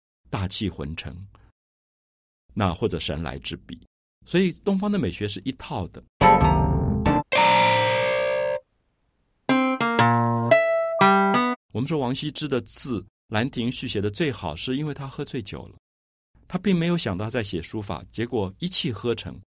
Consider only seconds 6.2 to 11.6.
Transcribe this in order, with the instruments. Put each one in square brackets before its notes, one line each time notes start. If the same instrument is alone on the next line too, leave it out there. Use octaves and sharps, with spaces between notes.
[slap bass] F#1 [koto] F3 A4 [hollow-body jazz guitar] G3 G#4 B5
[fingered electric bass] C#2 D#3 [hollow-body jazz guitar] C3 A#5
[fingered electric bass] D#1 G#3
[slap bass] F1 A#2 D#3 [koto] D3 [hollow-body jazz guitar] A5
[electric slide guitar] C5 D5 A#5
[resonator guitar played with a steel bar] C4
A#3
A#2
E5
G3
B3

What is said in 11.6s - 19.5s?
我们说王羲之的字《兰亭序》写的最好，是因为他喝醉酒了，他并没有想到在写书法，结果一气呵成。